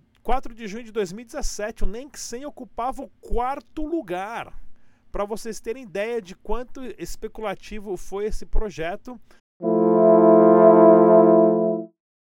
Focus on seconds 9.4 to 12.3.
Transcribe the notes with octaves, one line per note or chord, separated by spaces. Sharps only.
F3 A3 E4